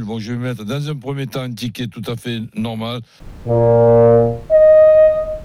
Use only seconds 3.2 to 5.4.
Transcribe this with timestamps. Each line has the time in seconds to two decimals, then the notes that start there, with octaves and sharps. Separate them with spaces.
3.47 A#2
4.51 D#5